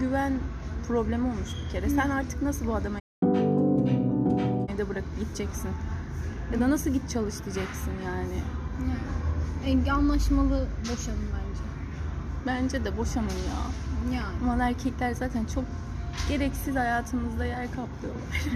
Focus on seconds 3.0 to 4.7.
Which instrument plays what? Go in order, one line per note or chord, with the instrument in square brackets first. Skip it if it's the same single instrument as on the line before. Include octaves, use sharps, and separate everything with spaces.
[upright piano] G2 [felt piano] G3 B3
[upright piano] D3
C4
C2
B2
D4
[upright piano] E2 [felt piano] G3 B3
[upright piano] B2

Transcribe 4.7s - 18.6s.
evde bırakıp gideceksin? Ya da nasıl git çalış diyeceksin yani. Yani, e, anlaşmalı boşanın bence. Bence de boşanın ya. Yani Aman erkekler zaten çok gereksiz hayatımızda yer kaplıyorlar.